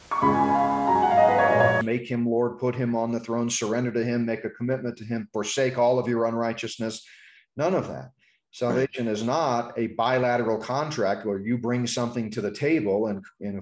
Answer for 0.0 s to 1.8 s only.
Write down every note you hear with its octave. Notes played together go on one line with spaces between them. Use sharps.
C#6
C#2 C#3 G#3 B5
G#5
G#5
F5
G#2 F#3 A#5
G#5
F#5
F5
D#5
B4
C#5
A#2 F3 G#3 D#5
C#5